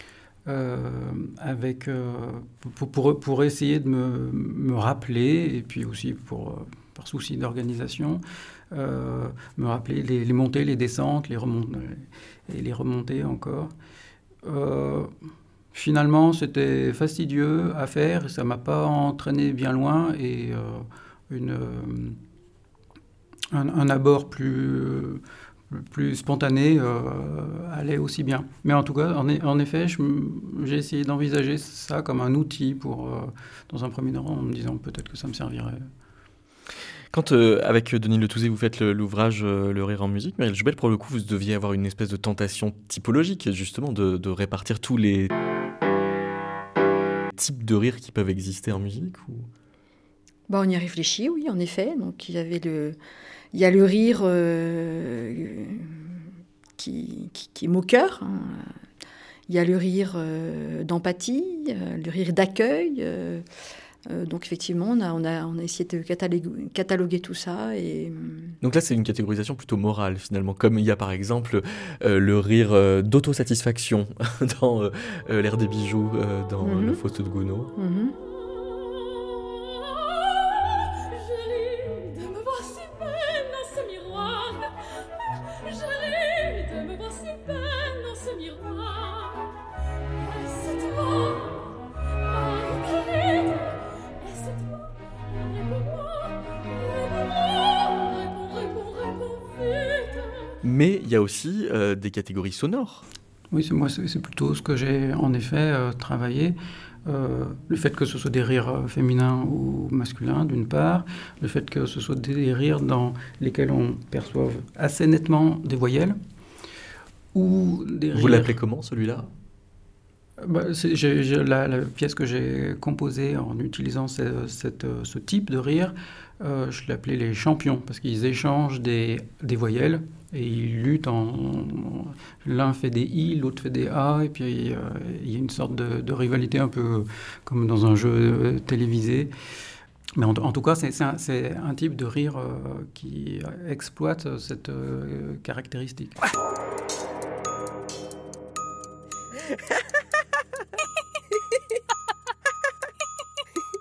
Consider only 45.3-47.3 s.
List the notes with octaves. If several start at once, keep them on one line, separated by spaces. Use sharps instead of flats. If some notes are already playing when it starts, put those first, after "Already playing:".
Already playing: D2 C3 F3 A3
G2 E3 G3
G2 E3 G3